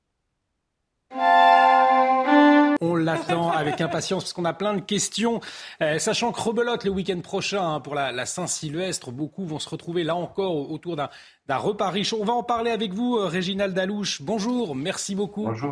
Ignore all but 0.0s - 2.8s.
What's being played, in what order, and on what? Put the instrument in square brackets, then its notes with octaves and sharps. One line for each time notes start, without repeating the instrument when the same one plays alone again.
[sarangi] C4 [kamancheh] F5 A5
[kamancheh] D4